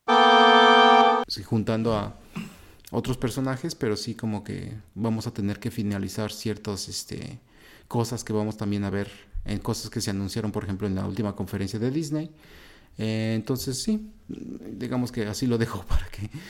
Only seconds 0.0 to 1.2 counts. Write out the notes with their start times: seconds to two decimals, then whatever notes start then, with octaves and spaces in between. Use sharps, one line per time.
0.08 A#3 B3 A4 G5 D6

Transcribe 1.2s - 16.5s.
juntando a otros personajes, pero sí como que vamos a tener que finalizar ciertas este, cosas que vamos también a ver en cosas que se anunciaron, por ejemplo, en la última conferencia de Disney. Eh, entonces sí, digamos que así lo dejo para que